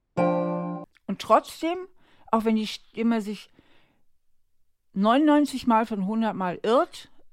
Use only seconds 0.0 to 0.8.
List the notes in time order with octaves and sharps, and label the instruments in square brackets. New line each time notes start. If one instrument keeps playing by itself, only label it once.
[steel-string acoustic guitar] F3 G5 [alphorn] D4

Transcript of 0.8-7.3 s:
Und trotzdem, auch wenn die Stimme sich 99 Mal von 100 Mal irrt,